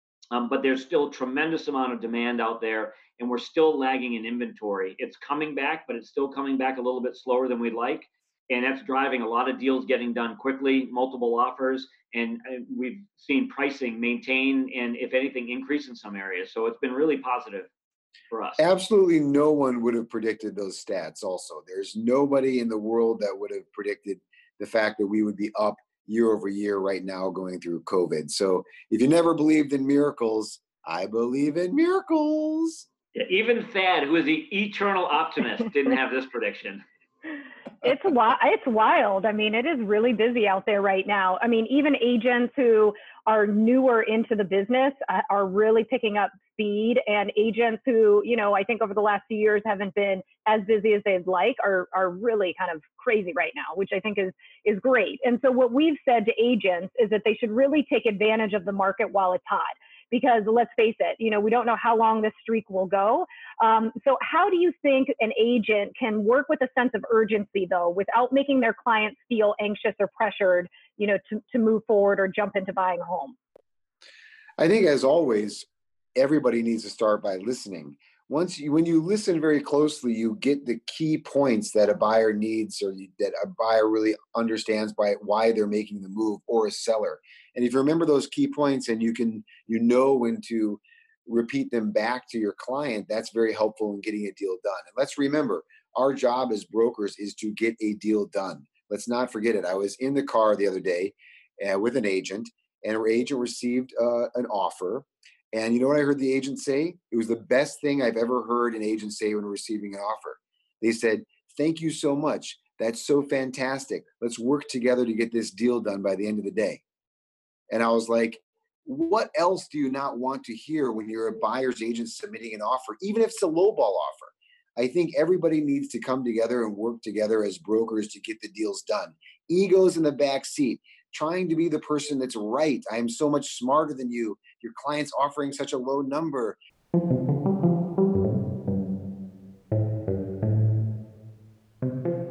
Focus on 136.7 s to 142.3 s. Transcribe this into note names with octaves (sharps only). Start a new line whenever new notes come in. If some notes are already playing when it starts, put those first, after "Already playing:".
F3
C3
D3
G3
F3
G3
G2
A2
C3
G2
A2
G2
A2
C3
F3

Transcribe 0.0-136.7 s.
Um, but there's still a tremendous amount of demand out there, and we're still lagging in inventory. It's coming back, but it's still coming back a little bit slower than we'd like. And that's driving a lot of deals getting done quickly, multiple offers, and, and we've seen pricing maintain and, if anything, increase in some areas. So it's been really positive for us. Absolutely no one would have predicted those stats, also. There's nobody in the world that would have predicted the fact that we would be up year over year right now going through COVID. So if you never believed in miracles, I believe in miracles. Yeah, even Thad, who is the eternal optimist, didn't have this prediction. It's wild. It's wild. I mean, it is really busy out there right now. I mean, even agents who are newer into the business uh, are really picking up speed and agents who, you know, I think over the last few years haven't been as busy as they'd like are, are really kind of crazy right now, which I think is, is great. And so what we've said to agents is that they should really take advantage of the market while it's hot because let's face it, you know, we don't know how long this streak will go. Um, so, how do you think an agent can work with a sense of urgency, though, without making their clients feel anxious or pressured, you know, to, to move forward or jump into buying a home? I think, as always, everybody needs to start by listening once you when you listen very closely you get the key points that a buyer needs or that a buyer really understands by why they're making the move or a seller. And if you remember those key points and you can you know when to repeat them back to your client that's very helpful in getting a deal done. And let's remember our job as brokers is to get a deal done. Let's not forget it. I was in the car the other day uh, with an agent and our agent received uh, an offer And you know what I heard the agent say? It was the best thing I've ever heard an agent say when receiving an offer. They said, Thank you so much. That's so fantastic. Let's work together to get this deal done by the end of the day. And I was like, what else do you not want to hear when you're a buyer's agent submitting an offer, even if it's a lowball offer? I think everybody needs to come together and work together as brokers to get the deals done. Egos in the back seat, trying to be the person that's right. I am so much smarter than you. Your client's offering such a low number.